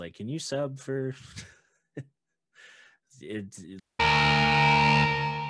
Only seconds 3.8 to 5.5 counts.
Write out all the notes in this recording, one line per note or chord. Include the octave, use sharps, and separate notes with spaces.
D2 A#4